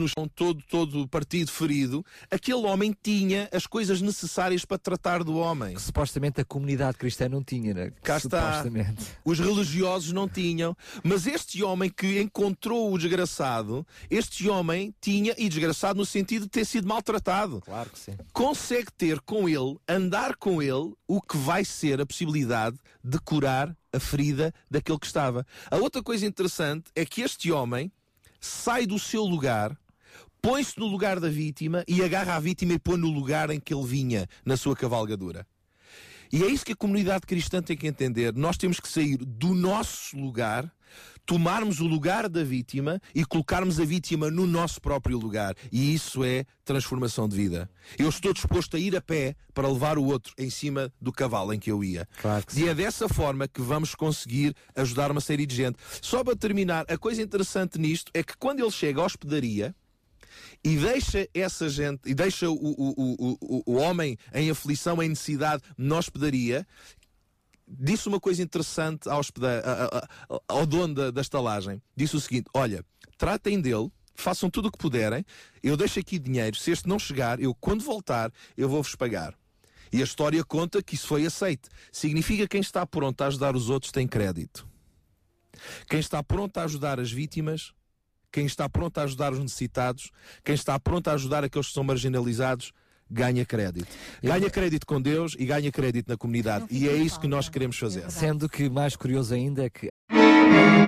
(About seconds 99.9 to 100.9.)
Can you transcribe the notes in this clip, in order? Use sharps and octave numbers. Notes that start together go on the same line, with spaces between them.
A3 B3 C#4 D#4 A4 A#4
D#2 E3 G#3 C#5 F5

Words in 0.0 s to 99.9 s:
no chão, todo, todo partido, ferido, aquele homem tinha as coisas necessárias para tratar do homem. Que supostamente a comunidade cristã não tinha, né? Cá está. Os religiosos não tinham. Mas este homem que encontrou o desgraçado, este homem tinha, e desgraçado no sentido de ter sido maltratado. Claro que sim. Consegue ter com ele, andar com ele, o que vai ser a possibilidade de curar a ferida daquele que estava. A outra coisa interessante é que este homem sai do seu lugar, põe-se no lugar da vítima e agarra a vítima e põe no lugar em que ele vinha na sua cavalgadura. E é isso que a comunidade cristã tem que entender. Nós temos que sair do nosso lugar, tomarmos o lugar da vítima e colocarmos a vítima no nosso próprio lugar. E isso é transformação de vida. Eu estou disposto a ir a pé para levar o outro em cima do cavalo em que eu ia. Claro que e é dessa forma que vamos conseguir ajudar uma série de gente. Só para terminar, a coisa interessante nisto é que quando ele chega à hospedaria, e deixa essa gente, e deixa o, o, o, o, o homem em aflição, em necessidade, na hospedaria, disse uma coisa interessante ao, hospeda- a- a- ao dono da, da estalagem. Disse o seguinte: Olha, tratem dele, façam tudo o que puderem, eu deixo aqui dinheiro, se este não chegar, eu quando voltar, eu vou-vos pagar. E a história conta que isso foi aceite. Significa que quem está pronto a ajudar os outros tem crédito. Quem está pronto a ajudar as vítimas, quem está pronto a ajudar os necessitados, quem está pronto a ajudar aqueles que são marginalizados, ganha crédito. Ganha crédito com Deus e ganha crédito na comunidade. E é isso que nós queremos fazer. Sendo que mais curioso ainda é que